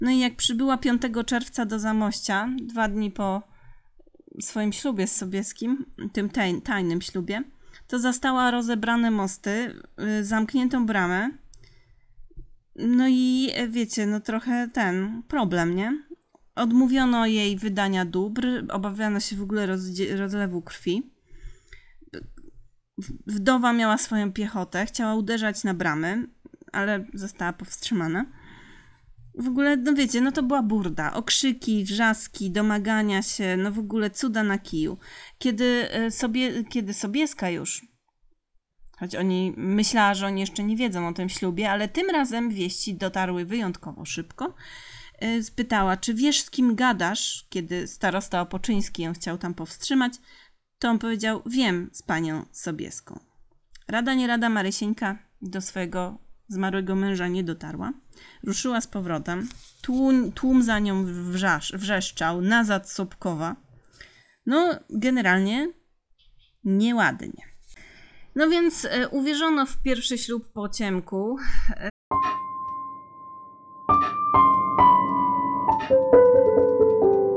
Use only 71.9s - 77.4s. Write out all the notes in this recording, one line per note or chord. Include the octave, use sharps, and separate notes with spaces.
C6
D6
C6
B5
A5
C5
B4
C5
A4
B4
A4
G4